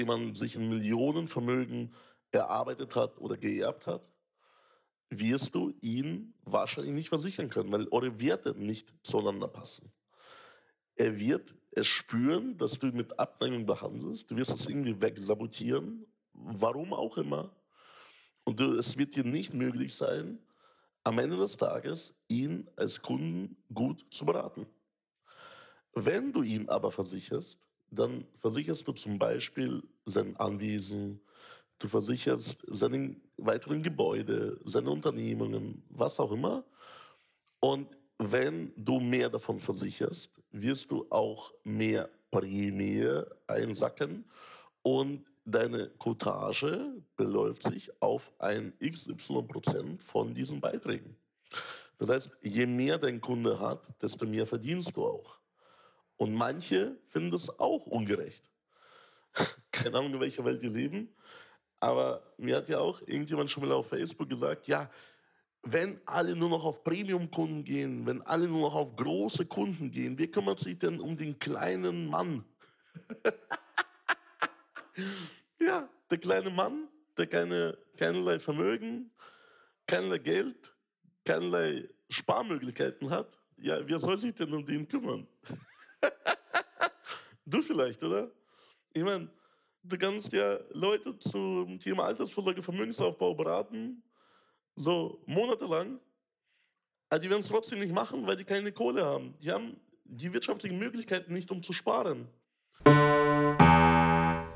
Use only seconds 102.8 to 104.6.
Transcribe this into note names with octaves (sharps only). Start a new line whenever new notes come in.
D3
E2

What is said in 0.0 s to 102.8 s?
jemand sich ein Millionenvermögen erarbeitet hat oder geerbt hat, wirst du ihn wahrscheinlich nicht versichern können, weil eure Werte nicht zueinander passen. Er wird es spüren, dass du ihn mit Abneigung behandelst. Du wirst es irgendwie wegsabotieren, warum auch immer. Und es wird dir nicht möglich sein, am Ende des Tages ihn als Kunden gut zu beraten. Wenn du ihn aber versicherst, dann versicherst du zum Beispiel sein Anwesen, du versicherst seine weiteren Gebäude, seine Unternehmungen, was auch immer. Und wenn du mehr davon versicherst, wirst du auch mehr Prämie einsacken und deine Cottage beläuft sich auf ein XY Prozent von diesen Beiträgen. Das heißt, je mehr dein Kunde hat, desto mehr verdienst du auch. Und manche finden das auch ungerecht. Keine Ahnung, in welcher Welt die leben. Aber mir hat ja auch irgendjemand schon mal auf Facebook gesagt, ja, wenn alle nur noch auf Premium-Kunden gehen, wenn alle nur noch auf große Kunden gehen, wie kümmert sich denn um den kleinen Mann? ja, der kleine Mann, der keine, keinerlei Vermögen, keinerlei Geld, keinerlei Sparmöglichkeiten hat. Ja, wer soll sich denn um den kümmern? du vielleicht, oder? Ich meine, du kannst ja Leute zum Thema Altersvorsorge, Vermögensaufbau beraten, so monatelang. Aber die werden es trotzdem nicht machen, weil die keine Kohle haben. Die haben die wirtschaftlichen Möglichkeiten nicht, um zu sparen.